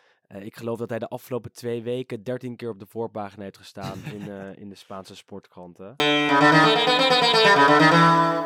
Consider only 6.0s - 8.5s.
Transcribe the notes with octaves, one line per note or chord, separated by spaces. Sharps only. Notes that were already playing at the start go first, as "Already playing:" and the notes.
Already playing: D3
C#3
D3
D#3
A3
A#3
B3
C4
B3
A#3
A3
G3
C#3
D3
D#3
E3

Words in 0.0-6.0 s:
Uh, ik geloof dat hij de afgelopen twee weken 13 keer op de voorpagina heeft gestaan in, in de Spaanse sportkranten.